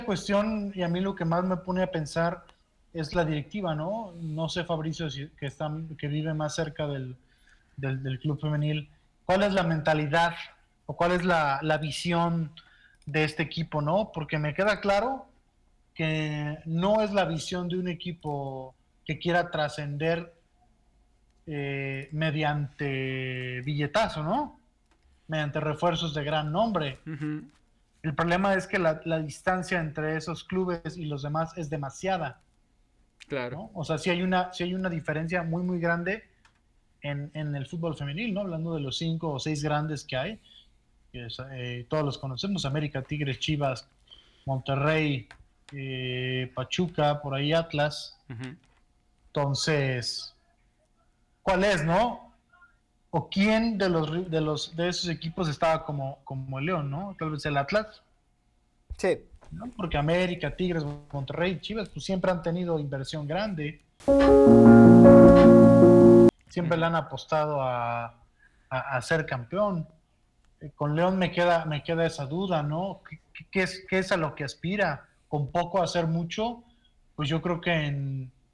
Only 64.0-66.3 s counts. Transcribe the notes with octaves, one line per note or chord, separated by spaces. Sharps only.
C#4
G#4
A#2
A#2
F3
C#4
F3
A#2
A#2
F3
A#2